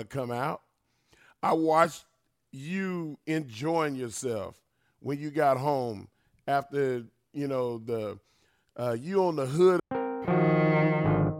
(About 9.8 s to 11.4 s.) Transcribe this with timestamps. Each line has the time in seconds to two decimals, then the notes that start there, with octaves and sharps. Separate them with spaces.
9.91 C4 A#4
10.28 D#3 F3 F#4
11.04 G#1 D3 F3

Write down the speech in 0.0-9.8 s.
come out. I watched you enjoying yourself when you got home after you know the uh, you on the hood